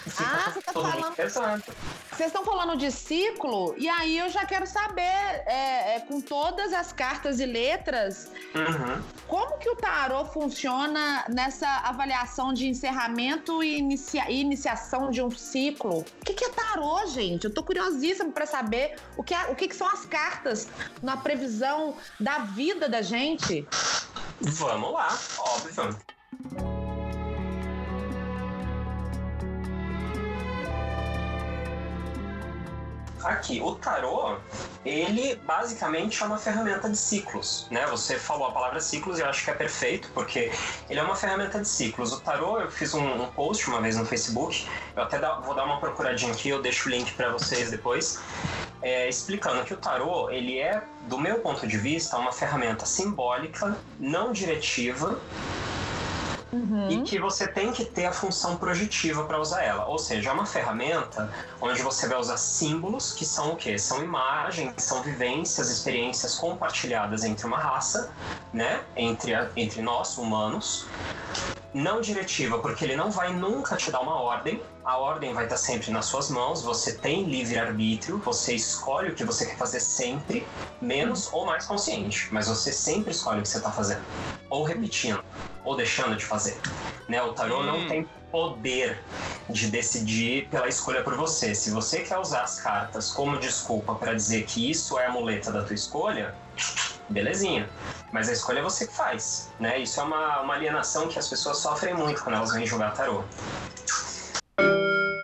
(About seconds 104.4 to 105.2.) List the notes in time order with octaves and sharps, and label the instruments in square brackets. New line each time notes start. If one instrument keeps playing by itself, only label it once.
[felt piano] E3 G3 [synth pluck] D5 [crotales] F6 C#7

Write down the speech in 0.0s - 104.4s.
Ah, você tá falando. Vocês estão falando de ciclo, e aí eu já quero saber, é, é, com todas as cartas e letras, Uhum. Como que o tarô funciona nessa avaliação de encerramento e inicia- iniciação de um ciclo? O que, que é tarô, gente? Eu tô curiosíssima para saber o, que, é- o que, que são as cartas na previsão da vida da gente. Vamos lá, óbvio. Aqui, o tarô, ele basicamente é uma ferramenta de ciclos, né? Você falou a palavra ciclos e eu acho que é perfeito, porque ele é uma ferramenta de ciclos. O tarô, eu fiz um, um post uma vez no Facebook, eu até dá- vou dar uma procuradinha aqui, eu deixo o link para vocês depois, é, explicando que o tarô, ele é, do meu ponto de vista, uma ferramenta simbólica, não diretiva, e que você tem que ter a função projetiva para usar ela. Ou seja, é uma ferramenta onde você vai usar símbolos que são o quê? São imagens, são vivências, experiências compartilhadas entre uma raça, né? Entre, a- entre nós, humanos. Não diretiva, porque ele não vai nunca te dar uma ordem. A ordem vai estar sempre nas suas mãos. Você tem livre-arbítrio, você escolhe o que você quer fazer sempre, menos ou mais consciente. Mas você sempre escolhe o que você está fazendo. Ou repetindo, ou deixando de fazer. Né? O tarô não Hum. tem poder de decidir pela escolha por você. Se você quer usar as cartas como desculpa para dizer que isso é a muleta da tua escolha, belezinha. Mas a escolha é você que faz, né? Isso é uma, uma alienação que as pessoas sofrem muito quando elas vêm jogar tarô.